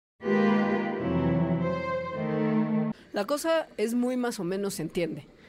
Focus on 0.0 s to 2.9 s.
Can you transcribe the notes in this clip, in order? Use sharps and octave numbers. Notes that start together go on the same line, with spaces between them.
D#3 G#3 A#3 F4 G4 B4
F2 C3 E3 F#3 E4
C5
D#3 A3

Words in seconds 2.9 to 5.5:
la cosa es muy más o menos se entiende.